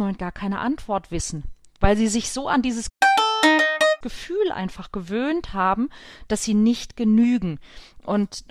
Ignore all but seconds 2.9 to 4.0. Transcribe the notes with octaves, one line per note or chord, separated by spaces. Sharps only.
G5
A4
D#4
D#4
D#5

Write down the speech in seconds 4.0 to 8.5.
Gefühl einfach gewöhnt haben, dass sie nicht genügen. Und,